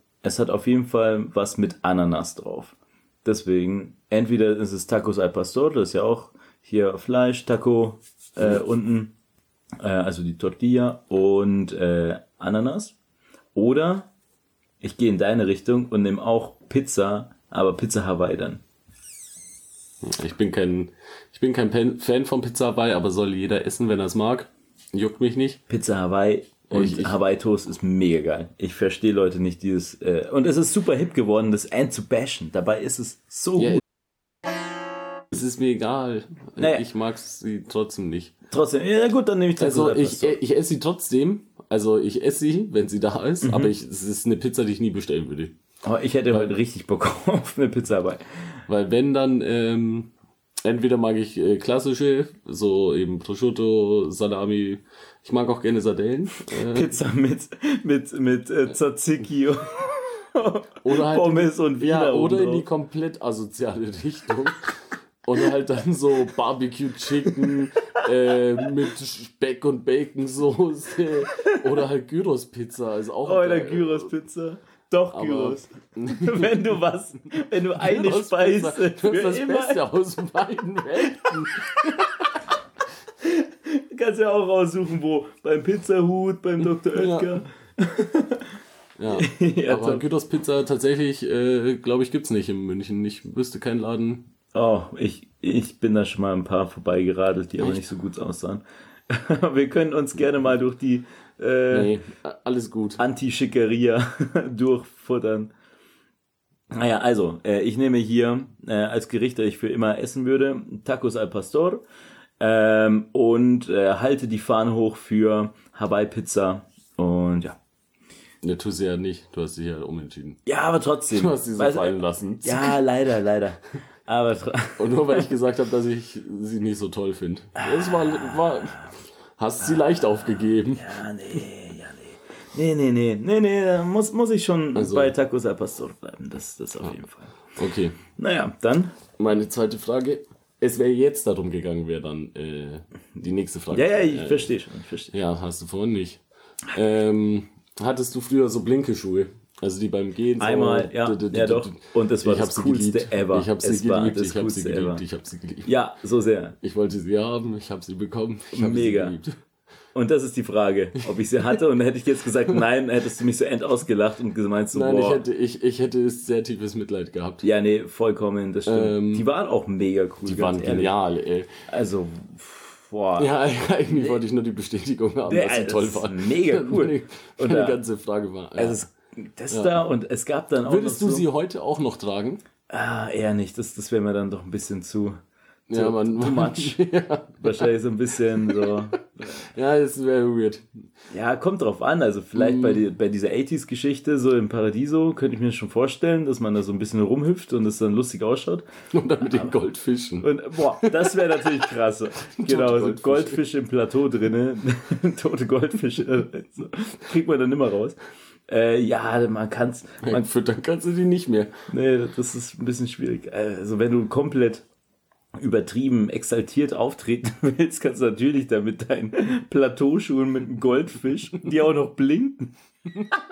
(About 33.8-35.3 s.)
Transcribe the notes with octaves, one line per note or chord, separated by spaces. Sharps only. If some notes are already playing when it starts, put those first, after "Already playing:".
F3 C#4 E4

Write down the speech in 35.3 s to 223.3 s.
es ist mir egal. Naja. Ich mag sie trotzdem nicht. Trotzdem, ja gut, dann nehme ich Tacos Also al ich, Pastor. ich esse sie trotzdem. Also ich esse sie, wenn sie da ist, Mhm. aber ich, es ist eine Pizza, die ich nie bestellen würde. Aber ich hätte heute richtig Bock auf eine Pizza Hawaii. Weil wenn dann, ähm, entweder mag ich äh, klassische, so eben Prosciutto, Salami, ich mag auch gerne Sardellen. Äh, Pizza mit mit mit äh, Tzatziki oder halt Pommes und Wiener Ja, oder in die komplett asoziale Richtung. Oder halt dann so Barbecue Chicken äh, mit Speck und Bacon Soße oder halt Gyros Pizza ist auch Oder geil. Gyros Pizza. Doch Aber- Gyros. wenn du was, wenn du eine Gyros Speise Pizza, das ist das immer, Beste aus beiden Welten. kannst ja auch raussuchen, wo beim Pizzahut, beim Dr. Ja. Oetker. Ja, Ja, aber top. Gyros Pizza tatsächlich, äh, glaube ich, gibt's nicht in München. Ich wüsste keinen Laden. Oh, ich, ich bin da schon mal ein paar vorbeigeradelt, die aber Echt? nicht so gut aussahen. Wir können uns gerne mal durch die äh, Nee, alles gut. Anti-Schickeria durchfuttern. Naja, also, äh, ich nehme hier äh, als Gericht, das ich für immer essen würde, Tacos al Pastor ähm, und äh, halte die Fahne hoch für Hawaii-Pizza und ja. Ne, tu sie ja nicht. Du hast dich ja umentschieden. Ja, aber trotzdem. Du hast sie so fallen lassen. Ja, leider, leider. Aber Und nur weil ich gesagt habe, dass ich sie nicht so toll finde. Das war, war, hast sie leicht aufgegeben. Ja, nee, ja, nee. Nee, nee, nee, nee, nee, da muss, muss ich schon Also- bei Tacos al Pastor bleiben. Das, das auf jeden Fall. Okay. Naja, dann. Meine zweite Frage. Es wäre jetzt darum gegangen, wäre dann äh, die nächste Frage. Ja, ja, ich Äh, verstehe schon, ich verstehe. Ja, hast du vorhin nicht. Ähm, hattest du früher so blinke Schuhe? Also die beim Gehen so, Einmal, ja, d- ja d- doch. Und das war ich das Coolste ever. Ich habe sie Es geliebt, ich habe sie geliebt, ever. ich habe sie geliebt. Ja, so sehr. Ich wollte sie haben, ich habe sie bekommen. Ich habe Mega. sie geliebt. Und das ist die Frage, ob ich sie hatte. Und hätte ich jetzt gesagt, nein, hättest du mich so end ausgelacht und gemeint so, Nein, ich boah. hätte, ich, ich hätte sehr tiefes Mitleid gehabt. ja, nee, vollkommen, das stimmt. Ähm, die waren auch mega cool. Die waren ehrlich. genial, ey. Also, boah. Ja, eigentlich wollte ich nur die Bestätigung haben, Nee, dass sie toll waren. mega cool. Und da- ganze Frage war. Ja. Also, das da und es gab dann auch Würdest du so, sie heute auch noch tragen? Ah, eher nicht. Das, das wäre mir dann doch ein bisschen zu, zu Ja, man- too much. ja, Wahrscheinlich so ein bisschen so. ja, das wäre weird. Ja, kommt drauf an. Also vielleicht Mhm. bei, die, bei dieser 80s-Geschichte, so im Paradiso, könnte ich mir schon vorstellen, dass man da so ein bisschen rumhüpft und es dann lustig ausschaut. Und dann mit den Goldfischen. Und boah, das wäre natürlich krass. genau, so Goldfische. Goldfische im Plateau drinnen. Tote Goldfische. äh, So, kriegt man dann immer raus. Äh, ja, man kann's. Man, Füttern kannst du die nicht mehr. nee, das ist ein bisschen schwierig. Also wenn du komplett übertrieben exaltiert auftreten willst, kannst du natürlich da mit deinen Plateauschuhen mit einem Goldfisch, die auch noch blinken.